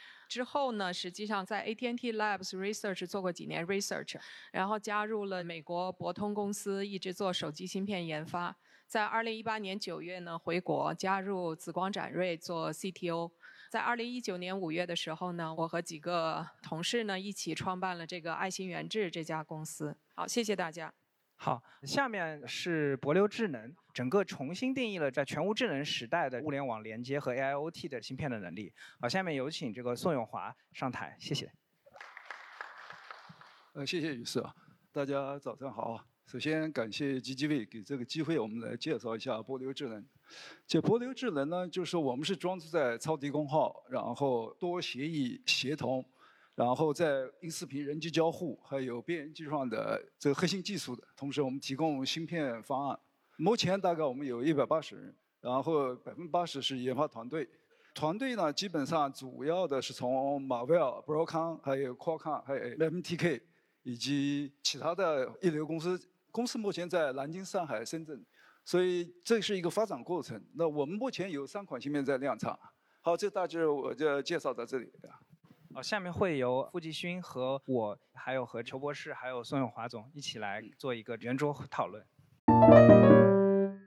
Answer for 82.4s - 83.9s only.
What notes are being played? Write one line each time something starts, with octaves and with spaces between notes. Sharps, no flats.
A#2 A5
E5
A#2 D5
D#5
G3 D#5
C#5
G3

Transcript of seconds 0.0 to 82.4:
之后呢，实际上在 AT&T Labs Research 做过几年 research，然后加入了美国博通公司，一直做手机芯片研发。在2018年9月呢，回国加入紫光展锐做 CTO。在2019年5月的时候呢，我和几个同事呢一起创办了这个爱心源智这家公司。好，谢谢大家。好，下面是博流智能，整个重新定义了在全屋智能时代的物联网连接和 AIoT 的芯片的能力。好，下面有请这个宋永华上台，谢谢。呃，谢谢于师，大家早上好。首先感谢 GGV 给这个机会，我们来介绍一下博流智能。这博流智能呢，就是我们是装置在超低功耗，然后多协议协同。然后在音视频、人机交互还有边缘计算的这个核心技术的同时，我们提供芯片方案。目前大概我们有一百八十人，然后百分之八十是研发团队。团队呢，基本上主要的是从马威尔、博尔康、还有 Qualcomm、还有 MTK 以及其他的一流公司。公司目前在南京、上海、深圳，所以这是一个发展过程。那我们目前有三款芯片在量产。好，这大致我就介绍到这里。好，下面会由付继勋和我，还有和裘博士，还有宋永华总一起来做一个圆桌讨论。